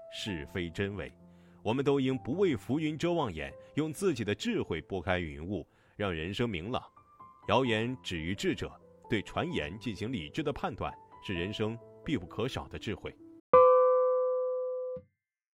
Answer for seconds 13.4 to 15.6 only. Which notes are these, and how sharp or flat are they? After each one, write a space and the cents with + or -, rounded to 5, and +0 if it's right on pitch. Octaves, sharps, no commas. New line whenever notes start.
B4 +45 D6 +0